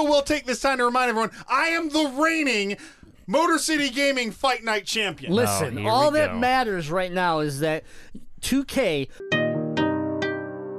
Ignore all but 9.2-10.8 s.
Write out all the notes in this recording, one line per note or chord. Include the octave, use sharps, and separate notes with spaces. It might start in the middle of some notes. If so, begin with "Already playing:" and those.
Already playing: G4
A#2 D#3 D#5
A#2 D#3
G2 C3 D#4
G4